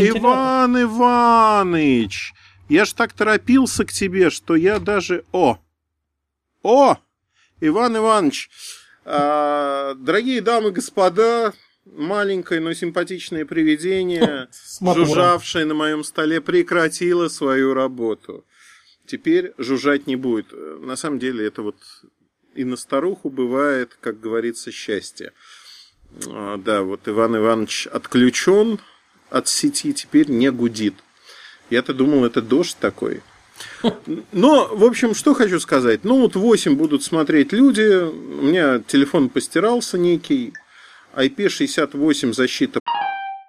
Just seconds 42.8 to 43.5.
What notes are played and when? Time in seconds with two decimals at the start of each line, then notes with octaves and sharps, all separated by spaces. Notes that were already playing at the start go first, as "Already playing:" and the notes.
42.88 A#5
42.95 G#5
43.01 G5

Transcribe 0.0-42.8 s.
Иван Иваныч! Я ж так торопился к тебе, что я даже... О! О! Иван Иванович! а, дорогие дамы и господа, маленькое, но симпатичное привидение, жужжавшее на моем столе, прекратило свою работу. Теперь жужжать не будет. На самом деле это вот и на старуху бывает, как говорится, счастье. А, Да, вот Иван Иванович отключен от сети, теперь не гудит. Я-то думал, это дождь такой. Но, в общем, что хочу сказать. Ну, вот 8 будут смотреть люди. У меня телефон постирался некий. IP68 защита